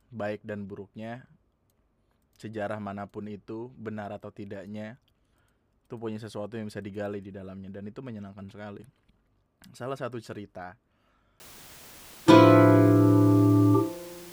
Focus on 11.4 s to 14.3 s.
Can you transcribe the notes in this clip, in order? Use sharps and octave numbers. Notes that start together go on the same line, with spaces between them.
A2 F3 D4 E4 G4 B4